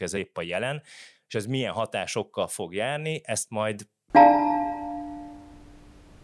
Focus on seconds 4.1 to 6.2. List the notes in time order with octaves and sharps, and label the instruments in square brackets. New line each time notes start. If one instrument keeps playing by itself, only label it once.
[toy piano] D4 D5 F5 A5 A#5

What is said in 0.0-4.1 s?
ez épp a jelen, és ez milyen hatásokkal fog járni, ezt majd